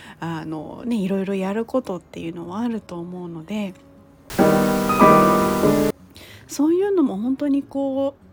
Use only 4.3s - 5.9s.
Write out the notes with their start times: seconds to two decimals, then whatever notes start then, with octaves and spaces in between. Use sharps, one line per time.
4.38 D#3 G3 B3 D#4
4.89 D#6
5.00 D#3 G3 B3 D#4 B5 D6
5.63 D3 G#3 D4